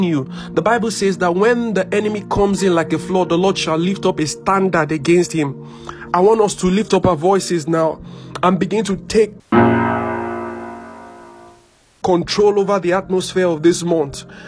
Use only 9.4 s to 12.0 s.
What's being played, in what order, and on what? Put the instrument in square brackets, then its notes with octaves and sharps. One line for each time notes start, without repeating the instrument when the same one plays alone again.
[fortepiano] A#1 F#2 A#2